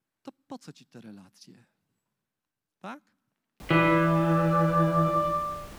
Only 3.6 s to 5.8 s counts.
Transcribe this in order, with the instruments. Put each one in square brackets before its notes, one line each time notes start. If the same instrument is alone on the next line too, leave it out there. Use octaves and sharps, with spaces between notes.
[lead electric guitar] E3 [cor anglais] D5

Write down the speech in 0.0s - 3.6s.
to po co ci te relacje? Tak?